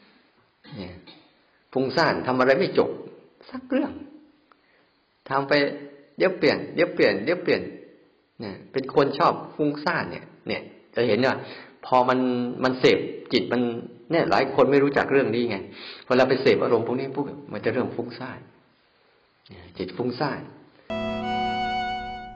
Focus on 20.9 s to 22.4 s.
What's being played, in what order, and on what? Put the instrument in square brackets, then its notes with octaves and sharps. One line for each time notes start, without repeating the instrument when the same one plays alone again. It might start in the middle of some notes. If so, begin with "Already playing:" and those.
Already playing: [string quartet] A2 F#3 B3 E5
F#5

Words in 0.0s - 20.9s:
เนี่ยฟุ้งซ่านทำอะไรไม่จบสักเรื่องทำไปเดี๋ยวเปลี่ยนเดี๋ยวเปลี่ยนเดี๋ยวเปลี่ยนเนี่ยเป็นคนชอบฟุ้งซ่านเนี่ย เนี่ยจะเห็นว่าพอมันมันเสพจิตมันเนี่ยหลายคนไม่รู้จักเรื่องนี้ไงพอเราไปเสพอารมณ์พวกนี้ปุ๊บมันจะเรื่องฟุ้งซ่านจิตฟุ้งซ่าน